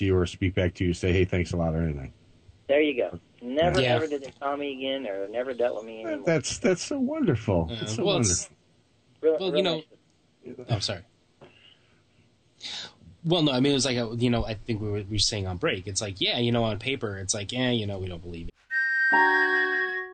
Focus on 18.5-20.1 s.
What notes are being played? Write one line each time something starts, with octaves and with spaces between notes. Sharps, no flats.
G6 A#6
D4 F#4 G5 A#5 G#6